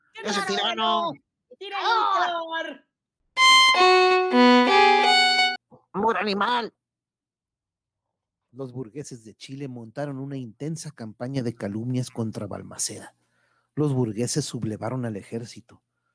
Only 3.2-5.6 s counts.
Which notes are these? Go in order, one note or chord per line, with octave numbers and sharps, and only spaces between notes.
C6
F#4
B3
G4 G#4
F#5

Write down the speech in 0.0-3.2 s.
¡Ese tirano! ¡Tirador!